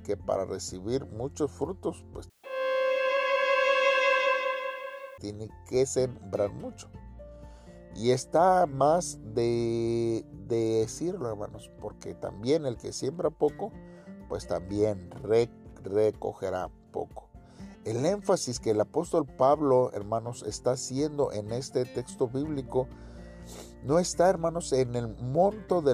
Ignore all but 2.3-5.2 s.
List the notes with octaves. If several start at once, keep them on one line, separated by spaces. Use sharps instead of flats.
C5 C#5